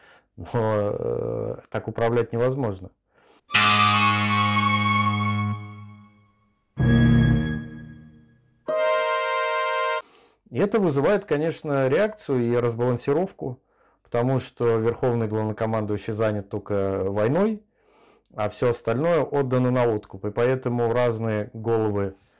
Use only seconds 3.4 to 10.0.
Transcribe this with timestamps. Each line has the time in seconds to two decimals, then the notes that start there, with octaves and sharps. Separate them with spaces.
3.55 G#2 D6 D#6
4.01 C#6
6.79 A#1 D#2 B2 D#3 G#6
8.68 A#4 C5 D#5